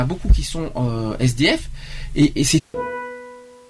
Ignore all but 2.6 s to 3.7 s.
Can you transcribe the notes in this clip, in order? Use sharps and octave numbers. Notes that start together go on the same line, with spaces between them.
B4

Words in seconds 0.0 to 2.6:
beaucoup qui sont euh, SDF, et, et c'est